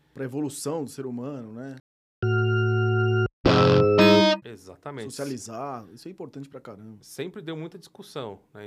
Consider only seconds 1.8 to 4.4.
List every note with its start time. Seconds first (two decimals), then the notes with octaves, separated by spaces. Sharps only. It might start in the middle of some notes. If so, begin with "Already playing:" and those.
2.23 A2 F#4 F6
3.46 F2 G#2 C3 E6
3.99 G3 E4 D#5 A#5 D#7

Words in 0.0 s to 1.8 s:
Para evolução do ser humano, né?